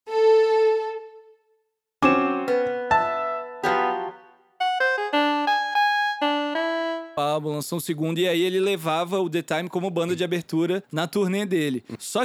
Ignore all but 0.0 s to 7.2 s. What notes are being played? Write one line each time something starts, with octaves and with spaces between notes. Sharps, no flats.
A4
F#3 C4 C#4 D6 E7
B3 B4
E5 A5
F3 F#3 B3 G4
F#5
C5
G#4
D4
G#5
G#5
D4
E4